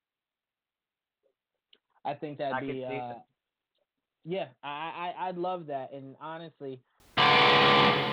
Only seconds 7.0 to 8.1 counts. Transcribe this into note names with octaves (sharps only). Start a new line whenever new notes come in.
C#2 D3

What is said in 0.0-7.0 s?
I think that'd I be. Uh, yeah, I, I I'd love that. And honestly,